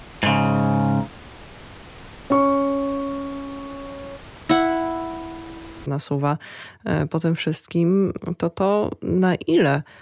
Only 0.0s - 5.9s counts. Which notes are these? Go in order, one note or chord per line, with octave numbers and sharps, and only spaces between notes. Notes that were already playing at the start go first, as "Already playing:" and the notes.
G#2 C#3
C#4 C#6
E4 F#5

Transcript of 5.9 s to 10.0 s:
nasuwa e, po tym wszystkim, to to, na ile